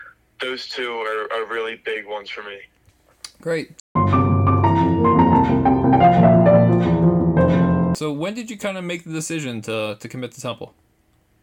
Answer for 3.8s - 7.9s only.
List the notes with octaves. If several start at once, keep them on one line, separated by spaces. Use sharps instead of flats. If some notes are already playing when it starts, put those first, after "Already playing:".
G1 C6
C3 D6
G1
C3 D6
E3 A#5
F2
A#3
C6
F2 A#5
C2 A5
C2
C3 G5
C2
G5
F3 F5
A#1
E5
F3
D5
A#1
F3
E2
F3
E2
F1 C5
F1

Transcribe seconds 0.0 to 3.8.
those two are, are really big ones for me. Great.